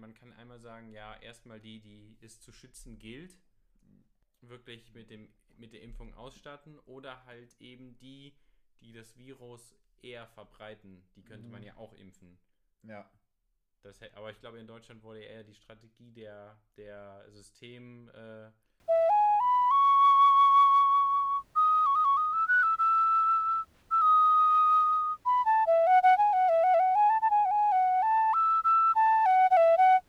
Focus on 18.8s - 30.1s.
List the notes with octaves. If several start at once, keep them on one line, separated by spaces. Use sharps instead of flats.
E5
G#5
B5
C#6
D#6
C#6
D#6
C#6
D#6
E6
F#6
E6
E6
E6
D#6
B5
A5
E5
F#5
F#5
G#5
F#5
E5
F#5
E5
F#5
G#5
A5
A5
G#5
F#5
G#5
F#5
A5
E6
E6
A5
F#5
F#5
E5
F#5